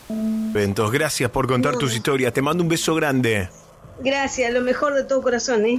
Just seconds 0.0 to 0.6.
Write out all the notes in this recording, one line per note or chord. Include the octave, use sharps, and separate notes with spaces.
A3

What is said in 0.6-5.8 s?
eventos. Gracias por contar tus historias. Te mando un beso grande. Gracias, lo mejor de todo corazón, ¿eh?